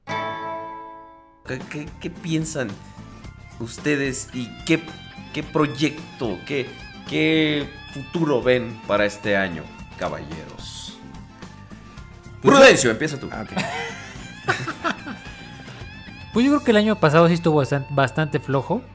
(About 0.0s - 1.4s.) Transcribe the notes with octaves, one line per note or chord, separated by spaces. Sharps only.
C#4 E4 A4